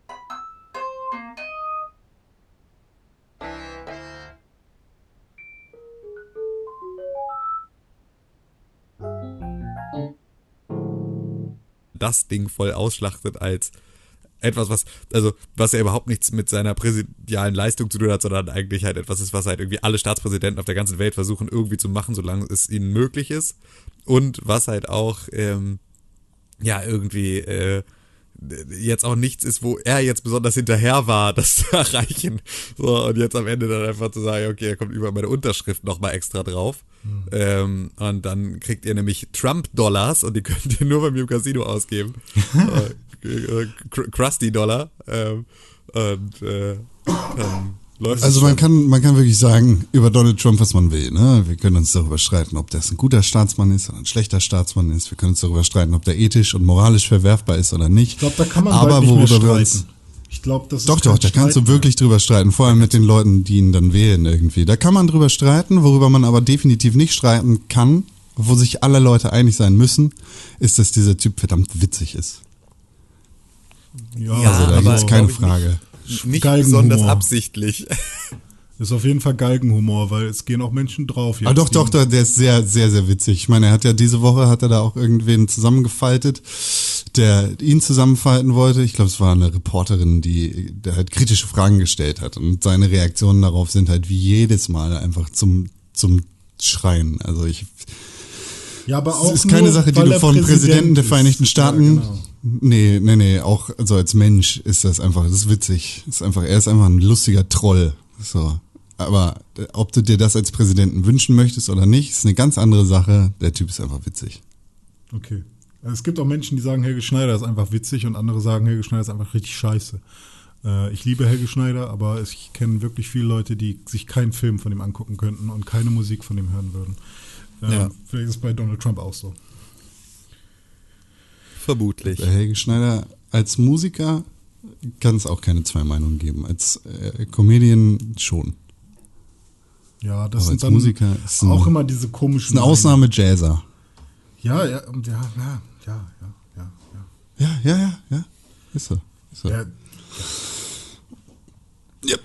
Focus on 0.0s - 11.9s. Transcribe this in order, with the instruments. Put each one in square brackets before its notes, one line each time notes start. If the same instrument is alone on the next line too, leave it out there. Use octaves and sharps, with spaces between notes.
[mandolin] B5
E6
C5
A#3
D#5
[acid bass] C2 [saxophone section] E3 [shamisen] D4 [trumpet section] C5 D#5 E5
[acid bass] D2 [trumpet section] A#3 C5 [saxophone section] E4 [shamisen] E5 G#5
[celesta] D7
A#4
G#4
F#6
A4
C6
F#4
C#5
G#5
E6
E6
[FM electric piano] G2 F#4 G#4 E5
C4
B1 F3 G5
A#2
F5 G#5 A#5
C#3 A3 D4
[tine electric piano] A2 D3 F3 G#3 D#4 F#4